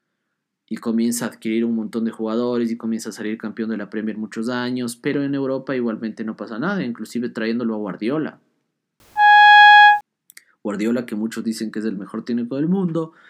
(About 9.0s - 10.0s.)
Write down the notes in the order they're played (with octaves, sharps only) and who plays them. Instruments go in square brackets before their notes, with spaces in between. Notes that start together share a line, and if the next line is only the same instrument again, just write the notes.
[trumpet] G#5